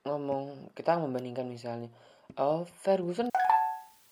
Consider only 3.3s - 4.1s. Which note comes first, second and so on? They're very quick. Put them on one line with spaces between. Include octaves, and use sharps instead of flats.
F#5 G#6 G#5 A5